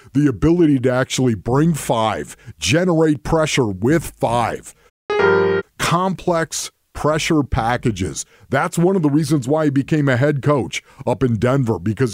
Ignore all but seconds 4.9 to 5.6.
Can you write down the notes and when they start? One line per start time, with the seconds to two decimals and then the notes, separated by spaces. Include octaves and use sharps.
5.10 G#4
5.19 G2 F3 G4 A#4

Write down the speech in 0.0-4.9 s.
The ability to actually bring five, generate pressure with five,